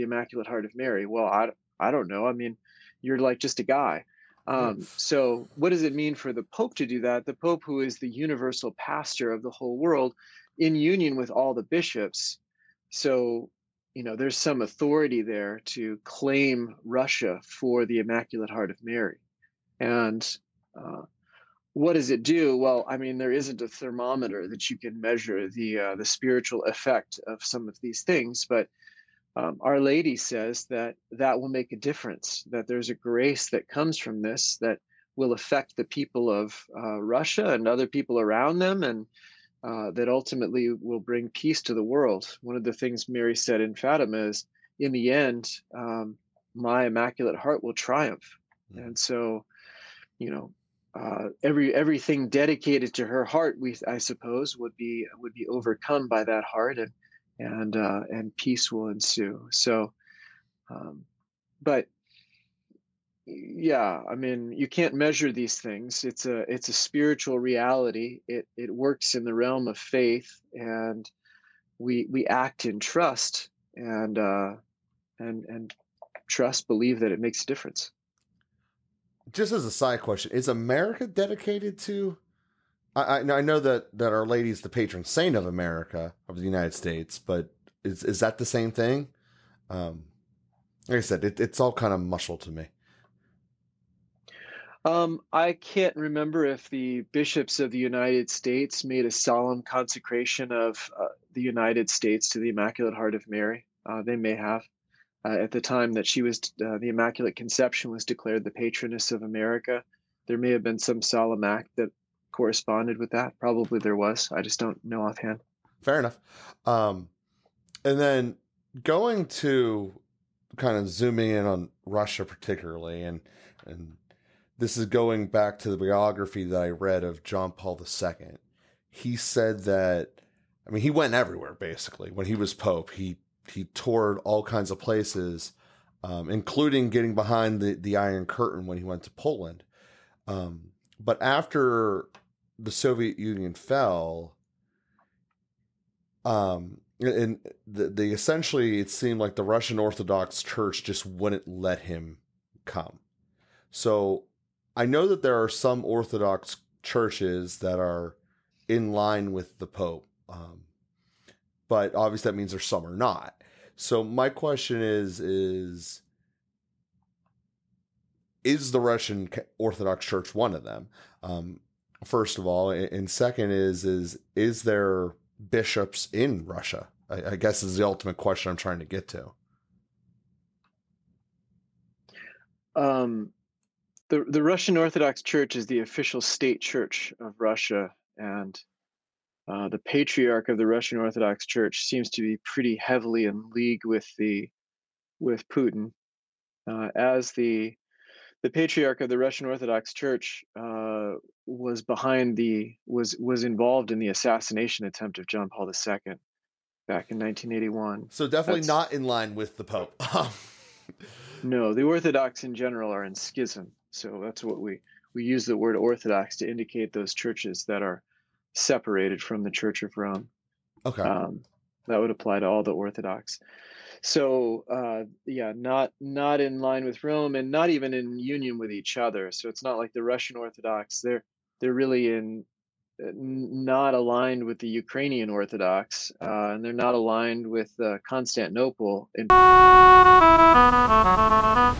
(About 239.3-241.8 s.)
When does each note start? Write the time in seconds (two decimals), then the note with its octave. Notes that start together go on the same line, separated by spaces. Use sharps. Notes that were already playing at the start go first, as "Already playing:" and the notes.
Already playing: F#4
240.04 F#4
240.20 E4
240.37 E4
240.54 B3
240.71 B3
240.88 A3
241.05 F#3
241.17 A3
241.30 A3
241.42 A3
241.55 B3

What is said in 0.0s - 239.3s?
Immaculate Heart of Mary? Well, I I don't know. I mean, you're like just a guy. Um, so, what does it mean for the Pope to do that? The Pope, who is the universal pastor of the whole world, in union with all the bishops. So, you know, there's some authority there to claim Russia for the Immaculate Heart of Mary. And uh, what does it do? Well, I mean, there isn't a thermometer that you can measure the uh, the spiritual effect of some of these things, but um, Our Lady says that that will make a difference. That there's a grace that comes from this that will affect the people of uh, Russia and other people around them, and uh, that ultimately will bring peace to the world. One of the things Mary said in Fatima is, in the end, um, my Immaculate Heart will triumph. Mm. And so, you know, uh, every everything dedicated to her heart, we I suppose would be would be overcome by that heart, and and uh, and peace will ensue. So, um, but yeah, I mean, you can't measure these things. It's a it's a spiritual reality. It it works in the realm of faith, and we we act in trust, and uh, and and trust, believe that it makes a difference just as a side question, is America dedicated to? I, I know that that Our Lady is the patron saint of America of the United States, but is is that the same thing? Um, like I said, it, it's all kind of muscle to me. Um, I can't remember if the bishops of the United States made a solemn consecration of uh, the United States to the Immaculate Heart of Mary. Uh, they may have uh, at the time that she was uh, the Immaculate Conception was declared the patroness of America. There may have been some solemn act that corresponded with that. Probably there was. I just don't know offhand. Fair enough. Um, and then going to kind of zooming in on Russia particularly, and and this is going back to the biography that I read of John Paul II. He said that I mean he went everywhere basically when he was pope. He he toured all kinds of places, um, including getting behind the, the Iron Curtain when he went to Poland. Um, but after the Soviet Union fell, um, and the, the essentially it seemed like the Russian Orthodox Church just wouldn't let him come. So I know that there are some Orthodox churches that are in line with the Pope. Um, but obviously that means there's some are not. So my question is is is the Russian Orthodox Church one of them? Um, first of all, and second is is is there bishops in Russia? I, I guess is the ultimate question I'm trying to get to. Um, the the Russian Orthodox Church is the official state church of Russia, and uh, the patriarch of the Russian Orthodox Church seems to be pretty heavily in league with the with Putin, uh, as the the patriarch of the Russian Orthodox Church uh, was behind the was was involved in the assassination attempt of John Paul II back in 1981. So definitely That's, not in line with the Pope. no, the Orthodox in general are in schism. So that's what we we use the word Orthodox to indicate those churches that are separated from the Church of Rome. Okay. Um, that would apply to all the Orthodox. So uh, yeah, not not in line with Rome, and not even in union with each other. So it's not like the Russian Orthodox. They're they're really in not aligned with the Ukrainian Orthodox, uh, and they're not aligned with uh, Constantinople in